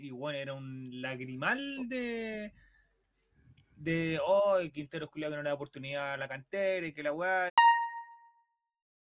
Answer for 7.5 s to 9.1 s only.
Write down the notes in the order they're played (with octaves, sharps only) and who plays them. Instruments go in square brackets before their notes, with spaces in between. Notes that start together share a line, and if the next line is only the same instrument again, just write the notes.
[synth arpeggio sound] A#5